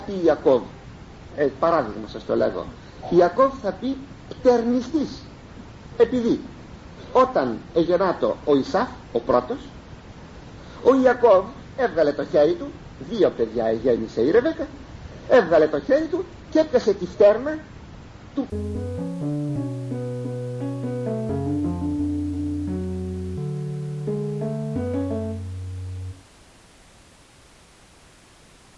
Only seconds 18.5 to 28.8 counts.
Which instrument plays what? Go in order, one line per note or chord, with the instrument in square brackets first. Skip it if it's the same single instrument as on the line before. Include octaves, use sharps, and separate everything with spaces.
[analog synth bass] F2 [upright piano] G#3
[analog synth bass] F#2 [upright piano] B3
[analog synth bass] F3 [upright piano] C#4
[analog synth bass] D3 [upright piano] D4
[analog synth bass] C#3
[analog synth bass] B2 [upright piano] C#4
[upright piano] B3
B3
C#4
B3
A3
[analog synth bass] F#2 [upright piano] C#3
[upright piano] D3
[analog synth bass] F2 [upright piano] F3
[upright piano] D3
[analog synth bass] F2 [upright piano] D3
[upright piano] D3
F#3
[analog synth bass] D3
[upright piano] G#3
A3
[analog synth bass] F#2 [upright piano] B3
[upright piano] C#4
A3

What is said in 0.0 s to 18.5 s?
πει Ιακώβ; Ε, παράδειγμα σας το λέγω. Ιακώβ θα πει πτερνιστής. Επειδή όταν εγεννάτο ο Ισάφ ο πρώτος ο Ιακώβ έβγαλε το χέρι του δύο παιδιά γέννησε η Ρεβέκα έβγαλε το χέρι του και έπιασε τη φτέρνα του